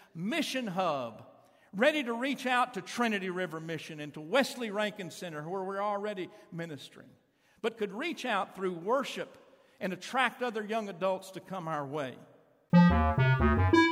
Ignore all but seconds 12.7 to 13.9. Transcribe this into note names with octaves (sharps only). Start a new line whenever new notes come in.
F3
D#2
C3
D2
F#2
E4